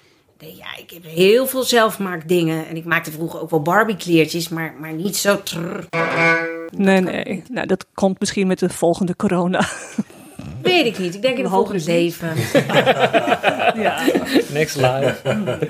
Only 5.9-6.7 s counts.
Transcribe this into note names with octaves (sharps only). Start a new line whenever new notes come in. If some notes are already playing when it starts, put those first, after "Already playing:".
E3
A2
F2
C3
E3